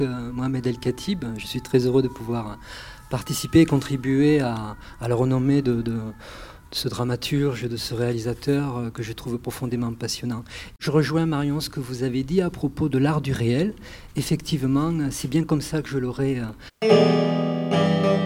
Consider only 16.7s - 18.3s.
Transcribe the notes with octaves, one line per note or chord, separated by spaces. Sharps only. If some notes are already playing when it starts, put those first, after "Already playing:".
A3
E2 B2 G3 G#3
G2 E3 G3
G3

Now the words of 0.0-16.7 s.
euh, Mohamed El Khatib. Je suis très heureux de pouvoir participer et contribuer à, la renommée de ce dramaturge, de ce réalisateur euh, que je trouve profondément passionnant. Je rejoins Marion ce que vous avez dit à propos de l'art du réel. Effectivement, c'est bien comme ça que je l'aurais euh,